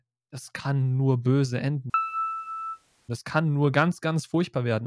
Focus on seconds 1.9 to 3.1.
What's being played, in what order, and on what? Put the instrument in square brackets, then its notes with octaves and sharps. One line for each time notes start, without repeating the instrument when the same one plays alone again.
[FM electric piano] E6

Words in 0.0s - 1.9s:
das kann nur böse enden.